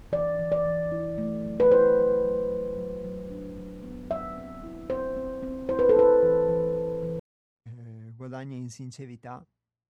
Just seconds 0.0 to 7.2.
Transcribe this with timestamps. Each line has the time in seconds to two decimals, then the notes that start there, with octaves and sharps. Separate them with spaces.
0.12 E3 D5
0.39 E3
0.52 D5
0.65 E3
0.92 E4
1.18 A3
1.45 F#3
1.60 B4
1.71 E4 C5
1.98 F#3
2.24 F#3
2.51 F#3
2.77 F#3
3.04 F#3
3.30 D4
3.57 F#3
3.83 B3
4.11 F#3 E5
4.37 C4
4.63 E4
4.90 C4 C5
5.17 C4
5.43 C4
5.69 E4 C5
5.79 B4
5.89 A4
5.97 E4 B4
6.23 E3
6.49 E3
6.75 E3
7.03 E3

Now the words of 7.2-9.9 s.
eh, guadagna in sincerità